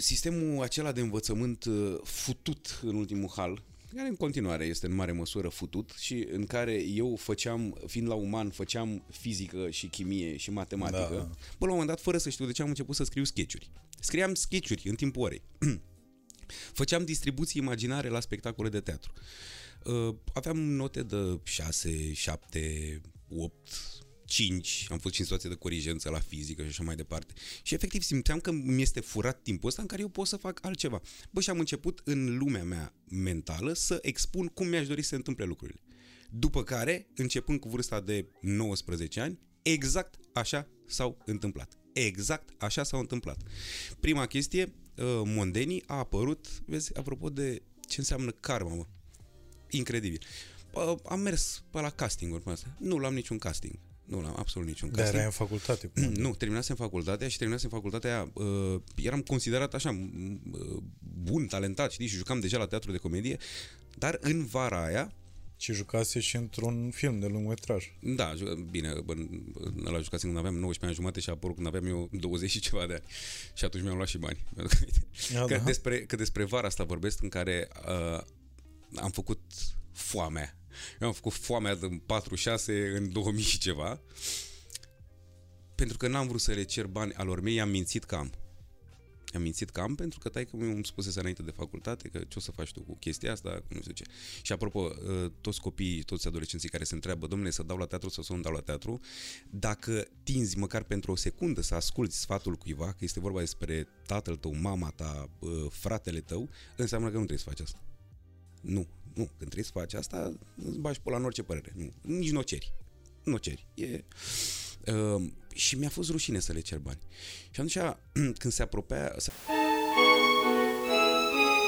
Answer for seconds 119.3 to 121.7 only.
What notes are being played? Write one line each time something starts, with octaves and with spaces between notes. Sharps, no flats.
D#4 A4 A5
B3 D#4 G#4 C#6
B3 F#4 A4
B3 E4 G#4 E6
C#4 G#4 D#6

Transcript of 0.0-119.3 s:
sistemul acela de învățământ uh, futut în ultimul hal, care în continuare este în mare măsură futut și în care eu făceam, fiind la uman, făceam fizică și chimie și matematică, Da. da. până la un moment dat, fără să știu de ce, am început să scriu sketchuri. Scriam sketchuri în timpul orei. Făceam distribuții imaginare la spectacole de teatru. Uh, aveam note de 6, 7, 8, 5, am fost și în situație de corigență la fizică și așa mai departe. Și efectiv simțeam că mi este furat timpul ăsta în care eu pot să fac altceva. Bă, și am început în lumea mea mentală să expun cum mi-aș dori să se întâmple lucrurile. După care, începând cu vârsta de 19 ani, exact așa s-au întâmplat. Exact așa s-au întâmplat. Prima chestie, uh, Mondeni a apărut, vezi, apropo de ce înseamnă karma, mă. Incredibil. Bă, Am mers pe la castinguri pe asta. Nu l-am niciun casting. Nu l-am absolut niciun Dar casting. erai în facultate. Cum? Nu, terminasem facultatea și terminasem facultatea aia, uh, eram considerat așa m- uh, bun, talentat, știi, și jucam deja la teatru de comedie, dar în vara aia, Și jucase și într-un film de lungmetraj. da, ju- bine, bă, ăla jucasem când aveam 19 ani jumate și a apărut când aveam eu 20 și ceva de ani. Și atunci mi-am luat și bani. Pentru că, uite, Da, că, da. despre, că despre vara asta vorbesc în care uh, am făcut foamea. Eu am făcut foamea din 46 în 2000 și ceva. Pentru că n-am vrut să le cer bani alor mei, i-am mințit că am. Am mințit că am pentru că taică mi îmi spusese înainte de facultate că ce o să faci tu cu chestia asta, cu nu știu ce. Și apropo, uh, toți copiii, toți adolescenții care se întreabă, domnule, să dau la teatru sau să nu dau la teatru, dacă tinzi măcar pentru o secundă să asculti sfatul cuiva, că este vorba despre tatăl tău, mama ta, uh, fratele tău, înseamnă că nu trebuie să faci asta. Nu, nu, când trebuie să faci asta, îți bagi pe la în orice părere. Nu, nici nu o ceri. Nu o ceri. E... Uh, și mi-a fost rușine să le cer bani. Și atunci, când se apropia, se